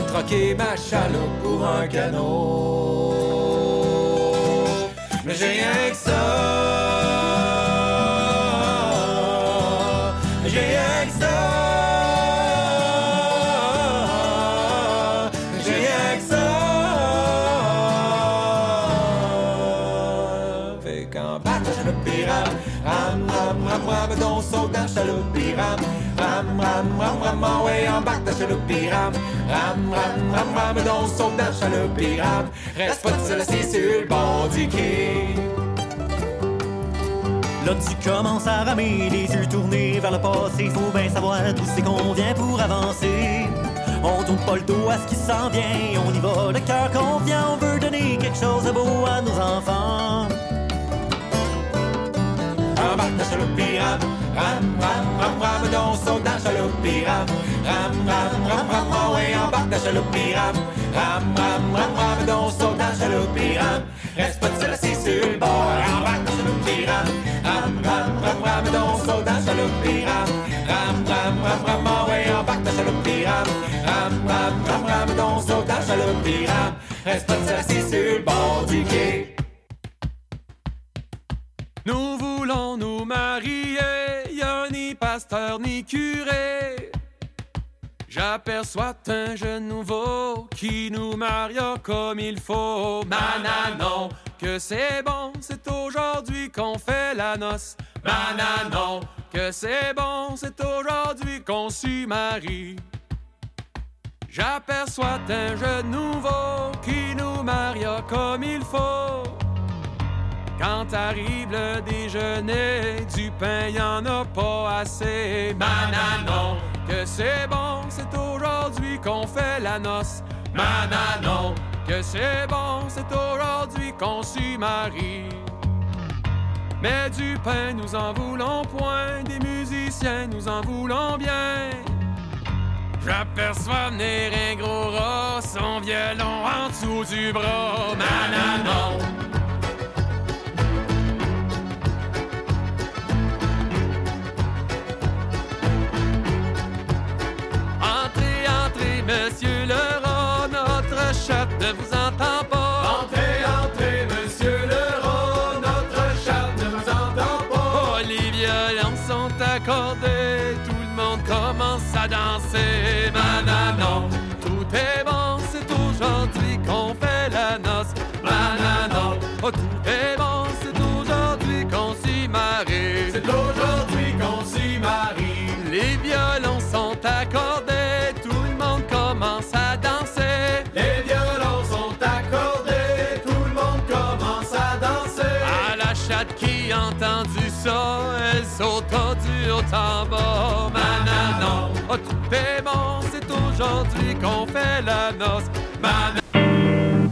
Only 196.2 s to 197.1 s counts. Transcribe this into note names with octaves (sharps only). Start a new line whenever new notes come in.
A2 D#3 G3 D4
G2
A2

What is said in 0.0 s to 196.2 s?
Troquer ma chaloupe pour un canot. Mais j'ai rien que ça. Ram, ram, ram, ram, oh ouais, embarque dans chalopiram. Ram, ram, ram, ram, donc saute dans chalopiram. Reste pas seul assis sur le bord du quai. Là tu commences à ramer, les yeux tournés vers le passé. Faut bien savoir d'où c'est qu'on vient pour avancer. On tourne pas le dos à ce qui s'en vient. On y va le cœur confiant. On veut donner quelque chose de beau à nos enfants. Embarque dans chalopiram. Ram, ram, ram, ram, donc saute chalopiram. Ram, ram, ram, ram, oh ouais, embarque chalopiram. Ram, ram, ram, ram, donc saute dans chalopiram. Reste pas seul assis sur le bord. Ram, ram, ram, ram, donc saute chalopiram. Ram, ram, ram, ram, oh ouais, embarque chalopiram. Ram, ram, ram, ram, donc saute dans chalopiram. Reste pas seul assis sur le bord du quai. Nous voulons nous marier, pasteur ni curé. J'aperçois un jeune nouveau qui nous maria comme il faut. Mananon, que c'est bon, c'est aujourd'hui qu'on fait la noce. Mananon, que c'est bon, c'est aujourd'hui qu'on s'y marie. J'aperçois un jeune nouveau qui nous maria comme il faut. Quand arrive le déjeuner, du pain y en a pas assez. Mananon, que c'est bon, c'est aujourd'hui qu'on fait la noce. Mananon, que c'est bon, c'est aujourd'hui qu'on s'y marie. Mais du pain, nous en voulons point, des musiciens, nous en voulons bien. J'aperçois venir un gros rat, son violon en dessous du bras. Mananon. Ne vous entend pas. Entrez, entrez, monsieur le rat, notre chat ne vous entend pas. Oh, les violons sont accordés, tout le monde commence à danser. Oh, c'est aujourd'hui qu'on fait la noce.